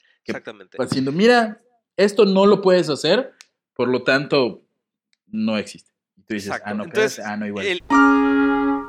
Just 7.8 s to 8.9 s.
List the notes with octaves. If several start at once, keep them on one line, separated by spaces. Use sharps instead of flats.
C#4 G#4 A#5 D6 F6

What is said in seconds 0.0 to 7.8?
que- Exactamente. Haciendo, mira, esto no lo puedes hacer, por lo tanto, no existe. Y tú dices, Exacto. ah, no, Entonces, espérate, ah, no, igual. el-